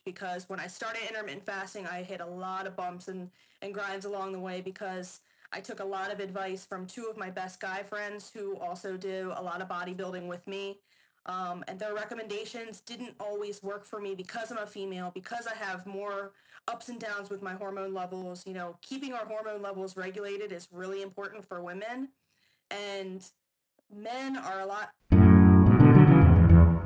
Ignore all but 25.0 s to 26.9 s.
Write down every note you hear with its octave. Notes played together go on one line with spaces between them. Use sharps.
F#2 A2
G#2 B2
B2 D3
D3 F#3
C#3 E3
E2 G#2
E2
E2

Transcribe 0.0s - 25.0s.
because when I started intermittent fasting, I hit a lot of bumps and and grinds along the way because I took a lot of advice from two of my best guy friends who also do a lot of bodybuilding with me. Um, and their recommendations didn't always work for me because I'm a female, because I have more ups and downs with my hormone levels. You know, keeping our hormone levels regulated is really important for women. And men are a lot